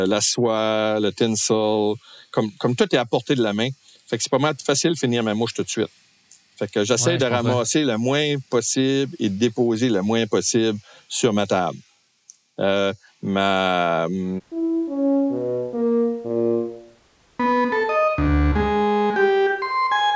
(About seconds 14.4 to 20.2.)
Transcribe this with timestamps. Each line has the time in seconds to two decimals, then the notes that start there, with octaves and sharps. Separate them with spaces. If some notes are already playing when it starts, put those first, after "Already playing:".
14.52 E4
14.88 C#4
15.30 B2
15.73 A#3
16.25 A#2
17.40 B3
17.72 A4
17.89 D#5
18.18 D2
18.56 G#3
19.16 G4
19.62 C6
19.92 G#5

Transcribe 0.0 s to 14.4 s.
la soie, le tinsel, comme, comme tout est à portée de la main. Fait que c'est pas mal facile de finir ma mouche tout de suite. Fait que j'essaie Ouais, de ramasser le moins possible et de déposer le moins possible sur ma table. Euh, ma,